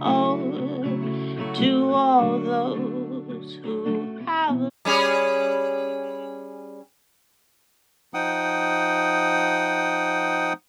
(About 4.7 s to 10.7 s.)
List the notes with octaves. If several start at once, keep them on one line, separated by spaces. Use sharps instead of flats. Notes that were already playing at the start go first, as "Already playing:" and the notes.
G3 C#4 G#4
F3 D#4 F#5 G5 D#6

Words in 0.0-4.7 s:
To all those